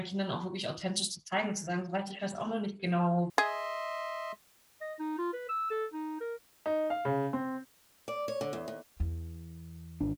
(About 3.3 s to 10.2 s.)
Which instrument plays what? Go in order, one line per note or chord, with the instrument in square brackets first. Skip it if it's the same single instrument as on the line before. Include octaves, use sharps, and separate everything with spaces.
[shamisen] G#4 [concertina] D#5 E5 C6
[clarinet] D#5
D#4
F4
B4
E6
A4
D#4
A#4
[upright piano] D#4
F5
C#3
C4
[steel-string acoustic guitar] D5
C#5
D3
E2
D#2
[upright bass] E2
[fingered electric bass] G#1 D4